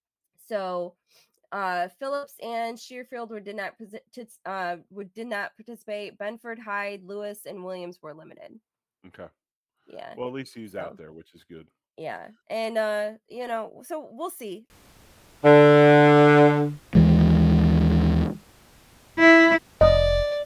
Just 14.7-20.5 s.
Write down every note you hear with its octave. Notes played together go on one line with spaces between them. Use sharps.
D3
D#2 E3 G#3
E4
F1 D5 D#5